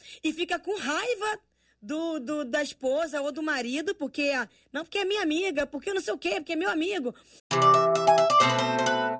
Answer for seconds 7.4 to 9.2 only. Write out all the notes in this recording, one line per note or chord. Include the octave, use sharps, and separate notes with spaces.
C3 E3
D5
E5
E5
G#5
E5
D5
B2 A3 C4 C5
B4
C5
C5
B4